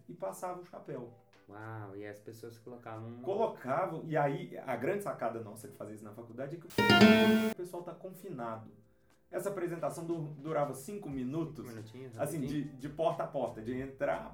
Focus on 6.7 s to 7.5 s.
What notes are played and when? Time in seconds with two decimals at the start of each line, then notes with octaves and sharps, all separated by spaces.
6.78 A#4
6.90 F4
7.01 A3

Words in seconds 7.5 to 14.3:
pessoal tá confinado. Essa apresentação du- durava cinco minutos, minutinho, assim, de, de porta a porta, de entrar,